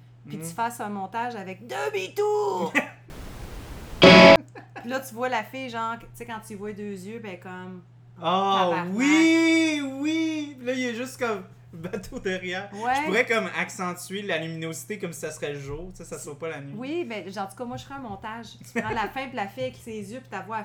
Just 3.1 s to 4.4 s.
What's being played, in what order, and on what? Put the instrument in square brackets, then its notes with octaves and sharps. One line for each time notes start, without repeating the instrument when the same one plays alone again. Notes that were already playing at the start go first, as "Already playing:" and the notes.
[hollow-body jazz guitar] F#3 [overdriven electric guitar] C#4 E4